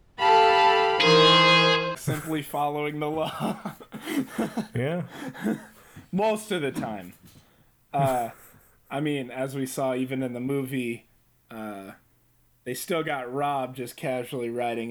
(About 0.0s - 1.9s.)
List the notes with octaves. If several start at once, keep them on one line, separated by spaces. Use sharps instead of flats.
G4 A4 F5 A5 B5
D#3 E3 G#4 C5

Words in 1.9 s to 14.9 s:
simply following the law Yeah. Most of the time. Uh, I mean, as we saw even in the movie, uh, they still got robbed just casually riding